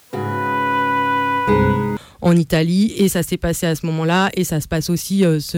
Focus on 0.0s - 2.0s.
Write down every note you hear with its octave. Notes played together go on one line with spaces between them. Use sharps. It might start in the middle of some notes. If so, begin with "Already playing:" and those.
G#2 C#3 F#4 B4
C2 G2 G#3 C4 D#4 G#4